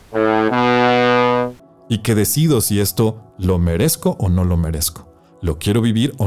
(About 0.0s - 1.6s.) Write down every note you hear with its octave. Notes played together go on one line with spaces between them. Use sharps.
A2
B2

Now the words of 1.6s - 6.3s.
y que decido si esto lo merezco o no lo merezco, lo quiero vivir o